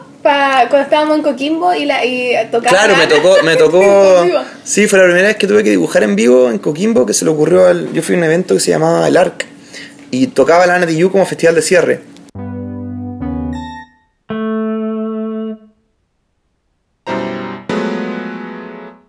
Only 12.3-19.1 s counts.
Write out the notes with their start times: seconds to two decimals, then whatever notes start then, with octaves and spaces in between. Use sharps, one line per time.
12.35 G2 B3
13.20 D#2 C#3 B3
13.53 A5 A#6
14.30 A3
17.07 F#2 B2 G3 E4 C5 A#5
17.69 F3 F#3 G#3 A3 B3 B4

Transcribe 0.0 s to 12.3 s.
Pa, cuando estábamos en Coquimbo y, la, y tocaste. Claro, me tocó, me tocó. Sí, fue la primera vez que tuve que dibujar en vivo en Coquimbo, que se le ocurrió al. Yo fui a un evento que se llamaba El Arc y tocaba la NTU como festival de cierre.